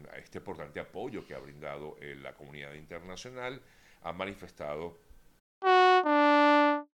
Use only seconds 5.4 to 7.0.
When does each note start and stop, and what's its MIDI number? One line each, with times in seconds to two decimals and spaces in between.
5.65 5.99 66
6.06 6.79 62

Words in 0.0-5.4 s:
este importante apoyo que ha brindado eh, la comunidad internacional, ha manifestado